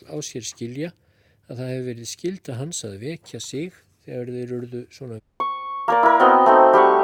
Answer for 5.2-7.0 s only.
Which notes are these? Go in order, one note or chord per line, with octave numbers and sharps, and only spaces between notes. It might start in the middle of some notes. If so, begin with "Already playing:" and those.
C#6
A#3 A#4 D5
E4 A#4
B3 C4 F#4 D#5
A3 C4 D#4
G3 G4 F#5 C#6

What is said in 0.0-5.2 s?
á sér skilja að það hefði verið skilda hans að vekja sig þegar þeir urðu svona